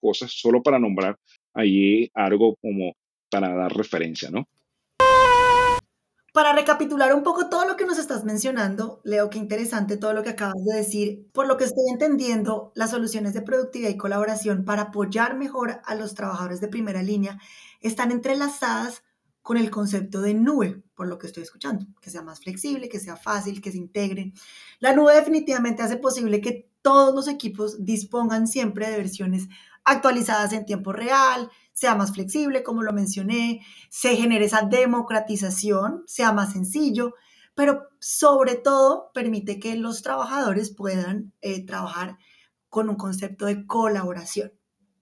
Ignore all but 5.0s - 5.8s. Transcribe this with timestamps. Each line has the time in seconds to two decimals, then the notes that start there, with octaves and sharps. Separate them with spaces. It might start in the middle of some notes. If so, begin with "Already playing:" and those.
Already playing: C5
5.25 B4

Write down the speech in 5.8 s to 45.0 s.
Para recapitular un poco todo lo que nos estás mencionando, Leo, qué interesante todo lo que acabas de decir. Por lo que estoy entendiendo, las soluciones de productividad y colaboración para apoyar mejor a los trabajadores de primera línea están entrelazadas con el concepto de nube, por lo que estoy escuchando, que sea más flexible, que sea fácil, que se integre. La nube definitivamente hace posible que todos los equipos dispongan siempre de versiones actualizadas en tiempo real, sea más flexible, como lo mencioné, se genere esa democratización, sea más sencillo, pero sobre todo permite que los trabajadores puedan eh, trabajar con un concepto de colaboración.